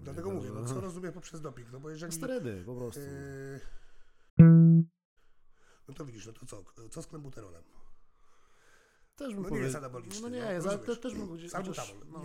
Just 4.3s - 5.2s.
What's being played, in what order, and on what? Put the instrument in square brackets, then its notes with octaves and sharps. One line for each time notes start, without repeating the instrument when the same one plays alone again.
[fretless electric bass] E3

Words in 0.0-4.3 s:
Dlatego nie? mówię, no co rozumiesz poprzez doping? No bo jeżeli... Sterydy, po prostu. Yy,